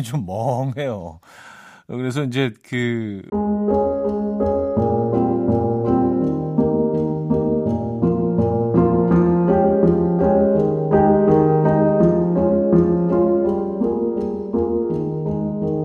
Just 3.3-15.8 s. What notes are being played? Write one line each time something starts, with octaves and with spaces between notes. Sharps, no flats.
G#3
C#4 G#4
G#3
C#4 G#4
A#2
G3 C4 F4
A#2
G3 C4 F4
D#3
A#3 D#4 G4
D#3
A#3 D#4 G4
A#2
F3 A#3 F4
A#2
F3 A#3 F4
F3
G#3 C#4 G4
F3
G#3 C#4 G4
D#3
G#3 D#4 G4
D#3
G#3 D#4 G4
F3
G#3 C#4 F4
F3
G#3 C#4 F4
G3
A#3 F4 G#4
G3
A#3 F4 G#4
D#3
G#3 D#4
D#3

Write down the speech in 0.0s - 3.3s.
좀 멍해요. 그래서 이제 그